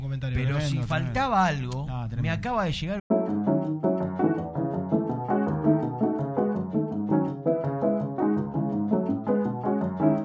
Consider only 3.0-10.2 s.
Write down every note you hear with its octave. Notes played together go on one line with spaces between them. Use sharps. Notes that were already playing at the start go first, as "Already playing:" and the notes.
F#3 A3 E4
G#2
D#3 F#3 C#4 E4
D#3
F#3 C#4 E4
F#2
E3 A3 D#4 F#4
E2
C#3 E3
F#2
E3 A3
B2
G#3 C#4 F#4
D#2
D#3 A3 E4
B2
A3 D#4 F#4
C#3
G#3 B3 F#4
F#2
D#3 A3
G#2
D#3 F#3 C#4
C#3
E3 B3 E4
C#3
G#3 B3 E4
C#3
G#3 D#4 F#4
C#2
C#3 E3 G#3
G#2
F#3 A3
A2
G#3 B3
B2
G#3 C#4 F#4
F#2
D#3 G#3 C#4 E4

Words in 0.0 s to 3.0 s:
comentario. Pero Tremendo, si tremendo. faltaba algo, Ah, me acaba de llegar